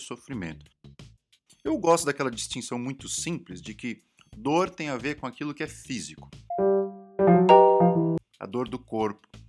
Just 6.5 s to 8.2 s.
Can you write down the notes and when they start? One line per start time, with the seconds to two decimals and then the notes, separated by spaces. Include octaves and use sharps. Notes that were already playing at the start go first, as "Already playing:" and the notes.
Already playing: F5
6.58 G3
7.19 G3
7.27 F3
7.34 F#3
7.49 G4 B4 D#5 G5 A#5
7.80 F3
7.95 E3